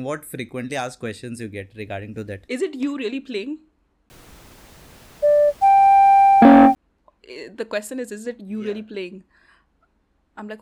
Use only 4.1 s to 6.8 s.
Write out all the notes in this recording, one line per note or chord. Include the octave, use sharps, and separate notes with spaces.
D5
G5
A#3 C#4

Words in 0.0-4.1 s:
what frequently asked questions you get regarding to that. Is it you really playing?